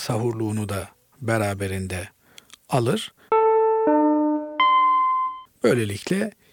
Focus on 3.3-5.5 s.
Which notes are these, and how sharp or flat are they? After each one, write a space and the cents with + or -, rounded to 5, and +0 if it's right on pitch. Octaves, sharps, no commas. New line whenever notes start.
A4 +10
D4 +45
C6 -20